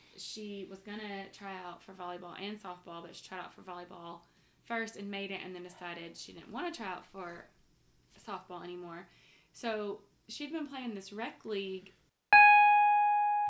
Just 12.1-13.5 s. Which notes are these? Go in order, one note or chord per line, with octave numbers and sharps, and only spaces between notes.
G#5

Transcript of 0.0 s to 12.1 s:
she was gonna try out for volleyball and softball, but she tried out for volleyball first and made it, and then decided she didn't want to try out for softball anymore. So she'd been playing this rec league